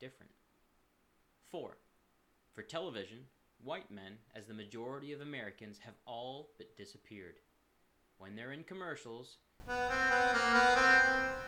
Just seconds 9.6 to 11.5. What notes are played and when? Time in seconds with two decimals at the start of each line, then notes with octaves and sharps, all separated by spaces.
9.68 B3
9.89 C4
10.10 B3
10.33 A#3
10.54 B3
10.76 C4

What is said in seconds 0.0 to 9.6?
different. 4. For television, white men, as the majority of Americans, have all but disappeared. When they're in commercials,